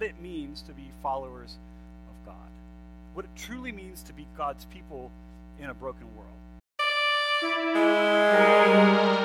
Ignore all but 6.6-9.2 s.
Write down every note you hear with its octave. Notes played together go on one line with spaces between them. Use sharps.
D5
E4
G#3
G3 A#4